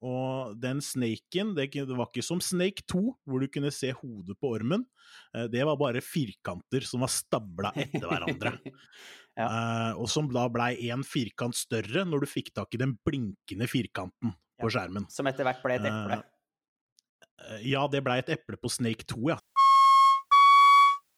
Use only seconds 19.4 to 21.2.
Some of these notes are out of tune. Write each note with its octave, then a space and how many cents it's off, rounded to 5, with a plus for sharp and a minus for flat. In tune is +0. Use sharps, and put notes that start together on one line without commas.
C#6 -35
C#6 +25